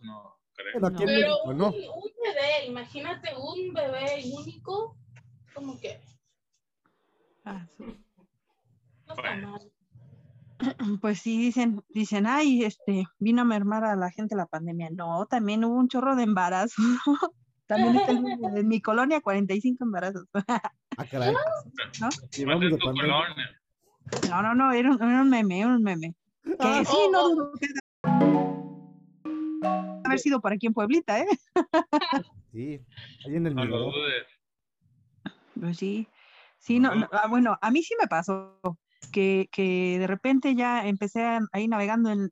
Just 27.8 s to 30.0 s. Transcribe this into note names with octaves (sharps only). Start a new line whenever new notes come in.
D#3 F#3 B3 G#5
C#4 D4 F#4 A#4 C#5 E5
F#5 A5
D#4
F#3 D#5 F#5 C#6